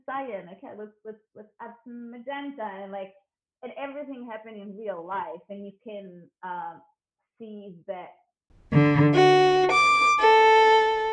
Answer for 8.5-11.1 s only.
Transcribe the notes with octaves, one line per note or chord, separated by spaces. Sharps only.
D3
F#4
D6
A4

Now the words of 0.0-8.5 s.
is cyan. Okay, let's let's let's add some magenta and like and everything happened in real life and you can um, see that